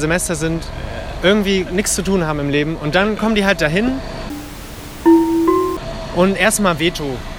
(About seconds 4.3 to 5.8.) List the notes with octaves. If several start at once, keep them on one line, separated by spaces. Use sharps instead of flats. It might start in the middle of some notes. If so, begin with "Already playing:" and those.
Already playing: D4
E4
F#4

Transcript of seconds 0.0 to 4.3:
Semester sind, irgendwie nichts zu tun haben im Leben. Und dann kommen die halt dahin